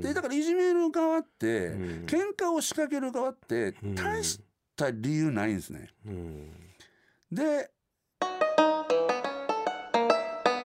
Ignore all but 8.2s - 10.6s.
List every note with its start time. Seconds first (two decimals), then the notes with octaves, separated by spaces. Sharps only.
8.22 F#4
8.41 D#5
8.58 D#4
8.90 E3
9.09 B3
9.24 C#4
9.49 A4
9.67 F#5
9.94 A#3
10.10 E5
10.46 B3